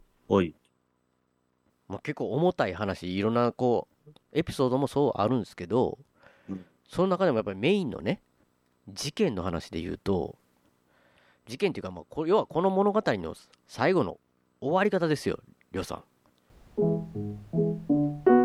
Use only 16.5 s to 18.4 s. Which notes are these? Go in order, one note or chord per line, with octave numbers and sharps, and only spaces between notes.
E3 G#3
G#2
E3 G#3
D3
B3 F#4